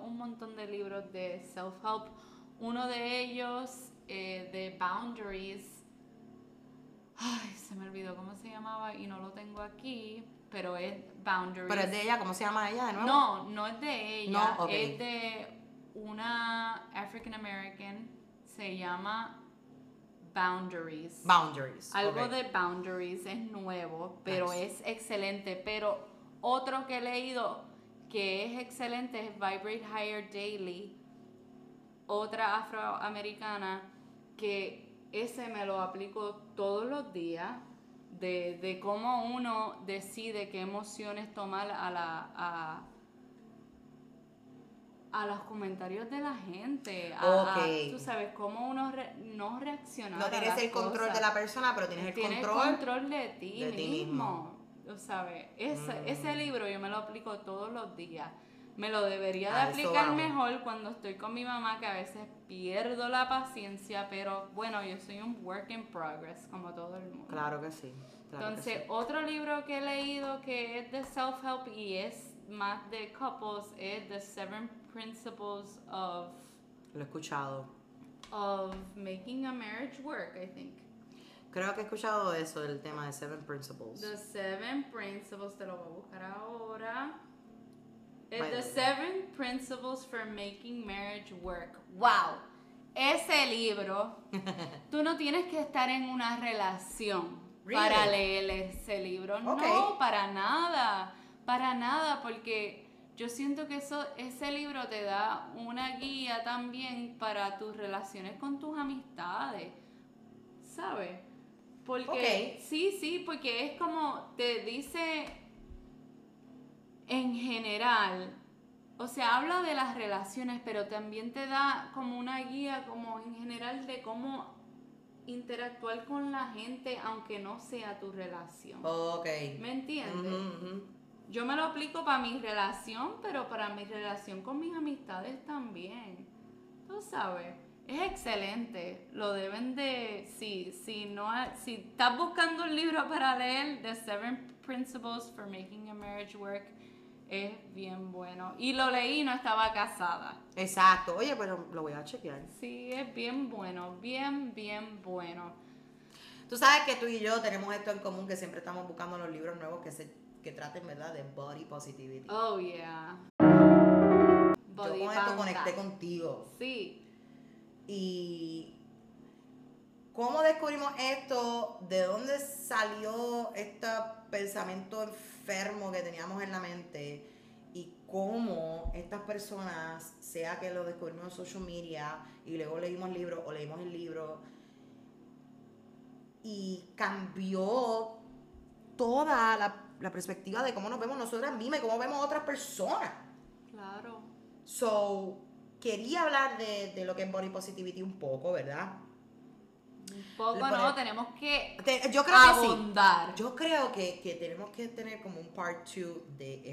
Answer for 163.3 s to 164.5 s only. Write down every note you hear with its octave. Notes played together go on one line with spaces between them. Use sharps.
F#2 D#3 F#3 D#4
E4
D#4
E4
G4
F#4
E4
F#4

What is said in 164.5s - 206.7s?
yo Body con esto conecté contigo. Sí. Y cómo descubrimos esto, de dónde salió este pensamiento enfermo que teníamos en la mente y cómo estas personas, sea que lo descubrimos en social media y luego leímos el libro o leímos el libro y cambió toda la, la perspectiva de cómo nos vemos nosotras mismas y cómo vemos a otras personas. Claro. So, quería hablar de, de lo que es body positivity un poco, ¿verdad? Un poco, no, tenemos que Te- yo creo que sí. abundar. Yo creo que, que tenemos que tener como un part 2 de